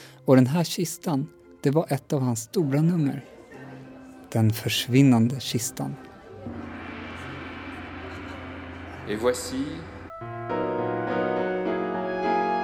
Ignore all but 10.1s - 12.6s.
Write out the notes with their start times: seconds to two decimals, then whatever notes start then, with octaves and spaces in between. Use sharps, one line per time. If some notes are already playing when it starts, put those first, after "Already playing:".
Already playing: E5
10.21 A#2
10.49 F#3 B3 D#4 A#4
10.78 A#2 F#5
11.07 F#3 B3 D#4 A#4
11.36 F#3
11.65 A#3 E4 G#4
11.93 F#3 G#5
12.23 A#3 E4 G#4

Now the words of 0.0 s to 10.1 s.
Och den här kistan, det var ett av hans stora nummer. Den försvinnande kistan. Et voici,